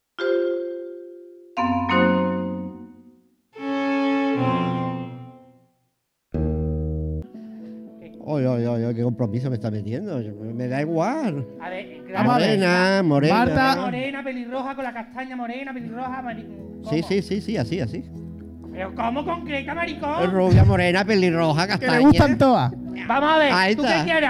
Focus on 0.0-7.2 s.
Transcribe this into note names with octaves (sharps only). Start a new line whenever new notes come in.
F4 G4 C5
F#2 B3 C4 F5
F#3 A#3 C4 D#4 F#4 C5
C#4 A4
F2 B2 C4
D#2